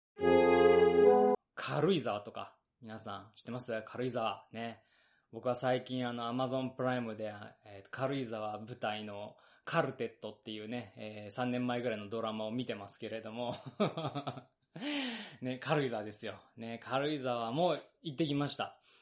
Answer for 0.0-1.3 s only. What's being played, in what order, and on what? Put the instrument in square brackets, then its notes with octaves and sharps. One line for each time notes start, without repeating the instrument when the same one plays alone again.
[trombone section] F2 F3 [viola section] G#4
[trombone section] G#3 B3